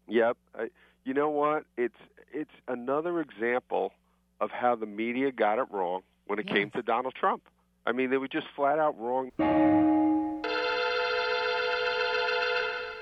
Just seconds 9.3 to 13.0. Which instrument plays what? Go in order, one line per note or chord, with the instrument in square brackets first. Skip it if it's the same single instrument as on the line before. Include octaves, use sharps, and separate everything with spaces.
[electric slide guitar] D#4 C#5 D#5 F5 G5 G#5
[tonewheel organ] A4 B4 F5 A5 F6 G6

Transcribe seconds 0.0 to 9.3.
Yep. I, you know what? It's it's another example of how the media got it wrong when it Yeah. came to Donald Trump. I mean, they were just flat out wrong.